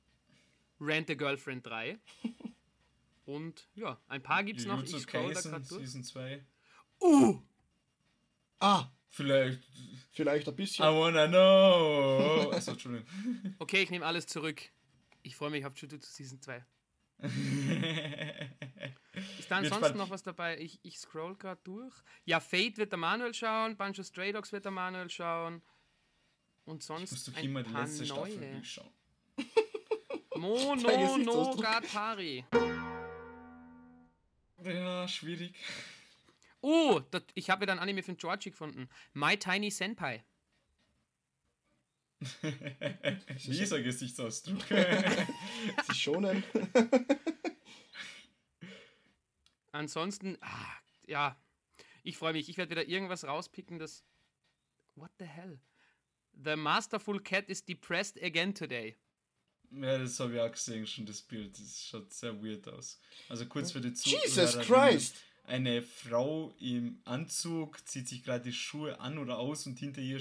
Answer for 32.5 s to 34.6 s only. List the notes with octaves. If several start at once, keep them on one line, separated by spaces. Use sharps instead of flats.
E2 A#4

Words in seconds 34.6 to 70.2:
Ja, schwierig. Oh, das, ich habe wieder ein Anime von Georgie gefunden. My Tiny Senpai. Dieser Gesichtsausdruck. Sie schonen. Ansonsten, ah, ja, ich freue mich. Ich werde wieder irgendwas rauspicken, das. What the hell? The Masterful Cat is depressed again today. Ja, das habe ich auch gesehen, schon das Bild. Das schaut sehr weird aus. Also kurz für die Zuhörer. Jesus Christ! Eine Frau im Anzug zieht sich gerade die Schuhe an oder aus und hinter ihr